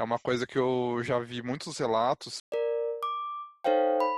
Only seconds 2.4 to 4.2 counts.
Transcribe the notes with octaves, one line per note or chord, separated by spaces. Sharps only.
A#4 D5
D6
D#4 A4 C5 C#5 F5 G5
B5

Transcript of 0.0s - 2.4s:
uma coisa que eu já vi muitos relatos,